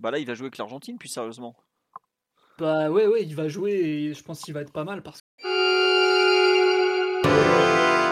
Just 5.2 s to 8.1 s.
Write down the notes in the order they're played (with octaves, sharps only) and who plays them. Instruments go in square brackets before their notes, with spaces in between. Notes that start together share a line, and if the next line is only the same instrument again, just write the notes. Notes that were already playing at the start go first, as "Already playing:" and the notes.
[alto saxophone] F#4 [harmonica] G#4 [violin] F6 D7
[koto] D3 F3 D4 [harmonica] B3 E4 F4 [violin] G4 B4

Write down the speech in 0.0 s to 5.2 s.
Bah là, il va jouer avec l'Argentine, puis sérieusement. Bah ouais, ouais, il va jouer et je pense qu'il va être pas mal parce